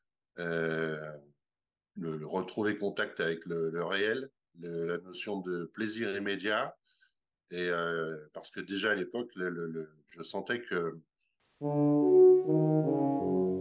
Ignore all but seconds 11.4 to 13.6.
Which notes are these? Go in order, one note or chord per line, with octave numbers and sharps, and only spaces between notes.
D3
F#4
D#3
C#3
F#2